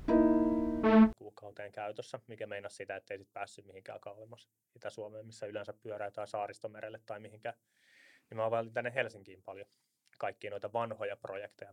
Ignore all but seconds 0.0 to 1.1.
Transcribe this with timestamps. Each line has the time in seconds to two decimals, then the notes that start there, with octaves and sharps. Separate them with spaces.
0.08 A#3 D#4 E4
0.83 A3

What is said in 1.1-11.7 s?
kuukauteen käytössä, mikä meinasi sitä, että ei sit päässyt mihinkään kauemmas Itä-Suomeen, missä yleensä pyörää tai saaristomerelle tai mihinkään. Niin mä availin tänne Helsinkiin paljon kaikkia noita vanhoja projekteja,